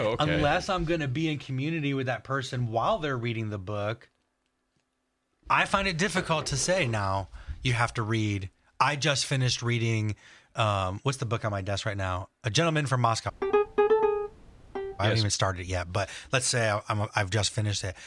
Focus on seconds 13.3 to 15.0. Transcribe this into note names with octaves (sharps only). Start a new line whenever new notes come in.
G4
G#4
G#4
A4
G#4
G4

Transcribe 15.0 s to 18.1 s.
I haven't even started it yet, but let's say I, I'm, I've just finished it.